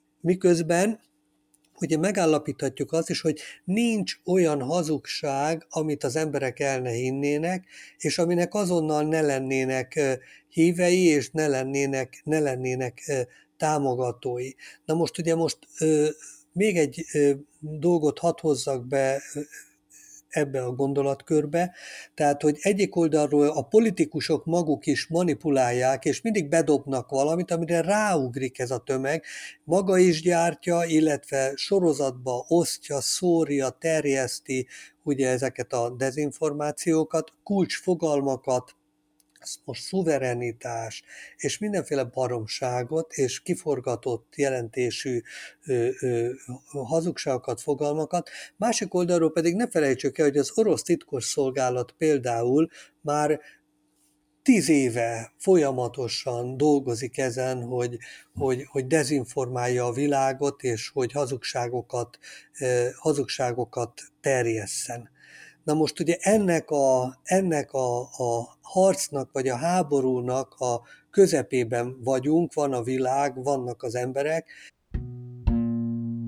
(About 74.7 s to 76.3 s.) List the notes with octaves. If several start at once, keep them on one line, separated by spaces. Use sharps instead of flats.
B2
A#2